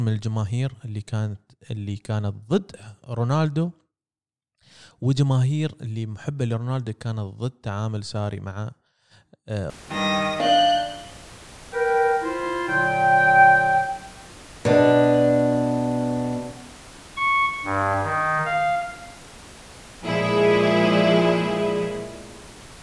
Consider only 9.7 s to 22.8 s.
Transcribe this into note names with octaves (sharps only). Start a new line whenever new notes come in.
G2 D#3 D#6 A#6
D4 F5 F#6 G6
A#4 B4 G5
E4 F4 C5
A#2 D3 F#3 G5
B2 D4
C#6
G2
D#3
F5
A#2 F3 G#3 E4 G#4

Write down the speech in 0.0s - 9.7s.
من الجماهير اللي كانت اللي كانت ضد رونالدو وجماهير اللي محبة لرونالدو كانت ضد تعامل ساري مع آه،